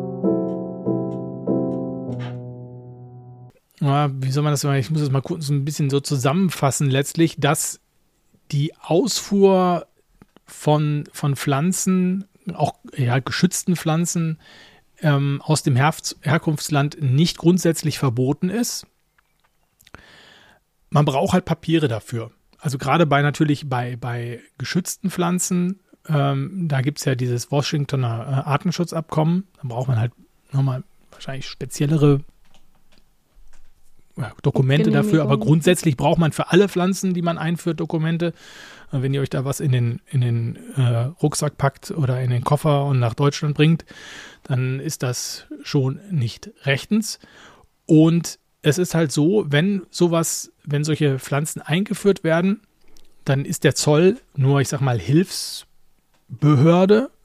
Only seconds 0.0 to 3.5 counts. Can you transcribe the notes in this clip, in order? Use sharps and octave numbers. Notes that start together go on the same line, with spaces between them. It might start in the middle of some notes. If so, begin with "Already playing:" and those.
Already playing: C3 F#3 C4
C3 F#3 C4 E4 A4
C3 F#3 C4 E4 A4
C3 F#3 C4 E4 A4
B2